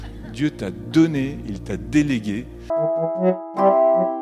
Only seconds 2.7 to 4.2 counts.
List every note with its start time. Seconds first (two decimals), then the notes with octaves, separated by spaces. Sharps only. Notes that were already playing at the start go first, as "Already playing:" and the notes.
Already playing: E4 G#4 E5
2.79 D#3
2.98 E3
3.18 F#3
3.57 G3 C4 E4 G4
3.96 F#3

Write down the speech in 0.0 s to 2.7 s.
Dieu t'a donné, il t'a délégué